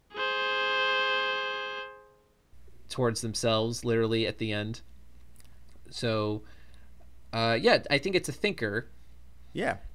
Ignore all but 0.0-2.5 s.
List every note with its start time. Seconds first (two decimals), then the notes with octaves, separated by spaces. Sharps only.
0.13 G#4 C5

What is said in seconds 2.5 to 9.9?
towards themselves, literally at the end. So, uh, yeah, I think it's a thinker. yeah